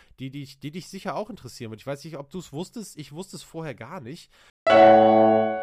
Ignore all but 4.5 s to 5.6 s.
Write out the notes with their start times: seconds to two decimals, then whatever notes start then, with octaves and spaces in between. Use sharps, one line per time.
4.67 E5
4.70 A2 C#5 F#5